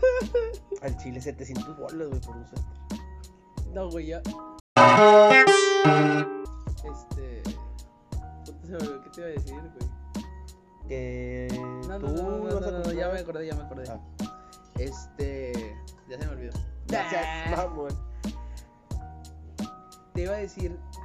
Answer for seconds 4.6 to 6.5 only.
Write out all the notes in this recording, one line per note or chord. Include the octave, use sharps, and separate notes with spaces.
A#2
G#3
C4
G4
D3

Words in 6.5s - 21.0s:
Este. Puta, se me olvidó qué te iba a decir, güey. Que. No, no, tú no, no, no, no, ya me acordé, ya me acordé. Ah. Este. Ya se me olvidó. Gracias, mamón. Te iba a decir